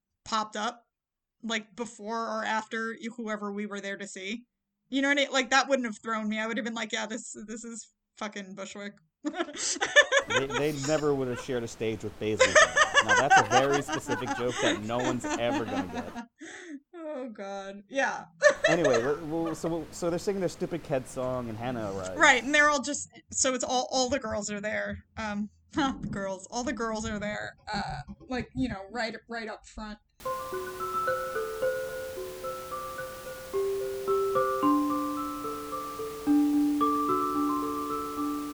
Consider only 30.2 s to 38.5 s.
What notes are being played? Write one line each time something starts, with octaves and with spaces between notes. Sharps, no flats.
C5 C6
D6
F#4 F#6
F#6
F#4 E6
E6
C5 F#6
A4 F#6
C5
C5
F#4
C5 E6
C5 D6
C5 F#6
C5
G4
C5
G4 E6
C5 D6
D4 C6
C5 D6
D4 E6
A4 E6
C5 D6
A4
D4
D4
A4 D6
D6
F#4 E6
D6
D4 D6
C6
A4 D6
D6
A4 E6
D4 D6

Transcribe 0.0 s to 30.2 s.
popped up like before or after whoever we were there to see. You know what I mean? Like that wouldn't have thrown me. I would have been like, yeah, this this is fucking Bushwick. they, they never would have shared a stage with basil now that's a very specific joke that no one's ever gonna get. Oh god. Yeah. Anyway, well, so so they're singing their stupid Ked song, and Hannah arrives. Right, and they're all just so it's all all the girls are there. Um, the girls, all the girls are there. Uh, like you know, right right up front,